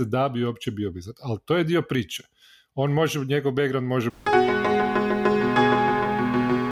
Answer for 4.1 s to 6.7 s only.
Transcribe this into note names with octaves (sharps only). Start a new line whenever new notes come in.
G#4
B2 F#4
G#3
G#3
G#3
G#3
G#3
G#3
B2
B2 G#4
G#3
B2
G#3
B2
B2
B2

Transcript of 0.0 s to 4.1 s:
da bi uopće bio wizard. Ali to je dio priče. On može, njegov background može